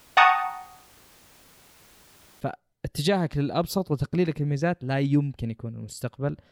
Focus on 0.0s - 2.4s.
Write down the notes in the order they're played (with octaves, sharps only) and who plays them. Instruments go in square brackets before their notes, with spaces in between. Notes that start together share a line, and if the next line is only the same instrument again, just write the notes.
[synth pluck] F#5 G5 A5 A#5 C#6 D#6